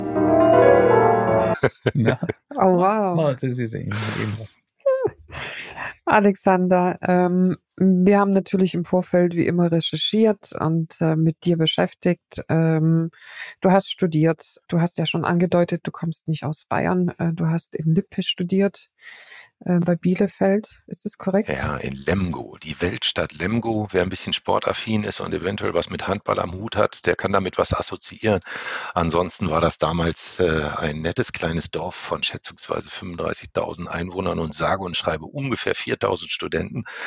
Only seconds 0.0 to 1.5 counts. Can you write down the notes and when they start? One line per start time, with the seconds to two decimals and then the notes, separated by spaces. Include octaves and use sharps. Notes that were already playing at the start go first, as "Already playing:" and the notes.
Already playing: A#2 G3 D#4
0.16 A#2 G3 D#4
0.28 E4
0.40 F4
0.53 A#2 G3 B4
0.62 C#5
0.72 B4
0.81 A#4
0.90 A#2 G3 A4
1.27 A2 F3 A3 C#5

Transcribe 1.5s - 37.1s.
Ja. Oh wow. Das ist eben, was. Alexander, ähm, wir haben natürlich im Vorfeld wie immer recherchiert und äh, mit dir beschäftigt. Ähm, du hast studiert, du hast ja schon angedeutet, du kommst nicht aus Bayern, äh, du hast in Lippe studiert äh, bei Bielefeld. Ist das korrekt? Ja, in Lemgo, die Weltstadt Lemgo. Wer ein bisschen sportaffin ist und eventuell was mit Handball am Hut hat, der kann damit was assoziieren. Ansonsten war das damals äh, ein nettes kleines Dorf von schätzungsweise 35.000 Einwohnern und sage und schreibe ungefähr 4.000 Studenten.